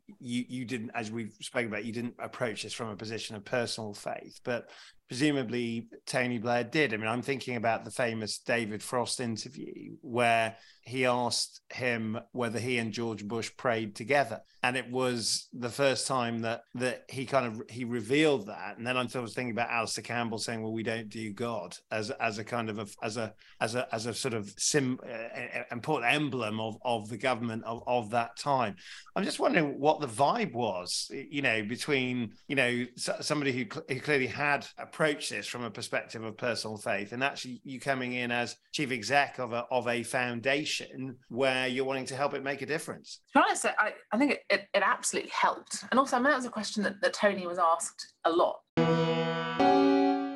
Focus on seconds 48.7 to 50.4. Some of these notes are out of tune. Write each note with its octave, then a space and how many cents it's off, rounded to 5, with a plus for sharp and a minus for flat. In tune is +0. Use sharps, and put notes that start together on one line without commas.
E3 +0 B3 -35
C#4 +0 G4 +0 F#5 +0